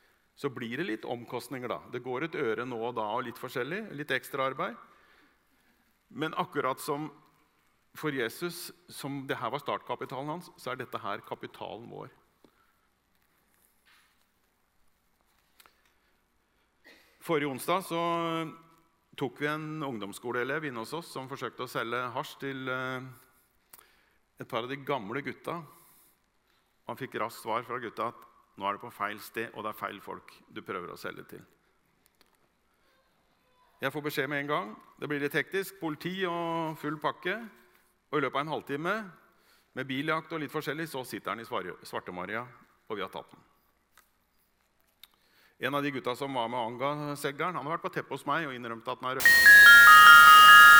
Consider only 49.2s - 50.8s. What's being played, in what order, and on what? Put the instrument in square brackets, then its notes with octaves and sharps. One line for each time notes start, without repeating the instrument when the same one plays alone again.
[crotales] A#6
G#6
F6
D#6
F6
D#6
G#6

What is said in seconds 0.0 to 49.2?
Så blir det litt omkostninger, da. Det går et øre nå og da og litt forskjellig. Litt ekstraarbeid. Men akkurat som for Jesus, som det her var startkapitalen hans, så er dette her kapitalen vår. Forrige onsdag så tok vi en ungdomsskoleelev inne hos oss som forsøkte å selge hasj til eh, et par av de gamle gutta. Han fikk raskt svar fra gutta at nå er det på feil sted, og det er feil folk du prøver å selge til. Jeg får beskjed med en gang. Det blir litt hektisk. Politi og full pakke. Og i løpet av en halvtime med biljakt og litt forskjellig, så sitter han i Svarte-Maria, og vi har tatt den. En av de gutta som var med Anga-segleren, han har vært på teppet hos meg og innrømt at han har